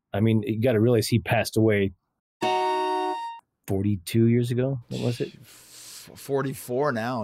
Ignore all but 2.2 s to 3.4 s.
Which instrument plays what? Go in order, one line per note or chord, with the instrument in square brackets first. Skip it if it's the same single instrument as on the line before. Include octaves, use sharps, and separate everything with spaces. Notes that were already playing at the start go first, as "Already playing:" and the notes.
[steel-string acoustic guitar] D#4 F#4 [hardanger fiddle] A#5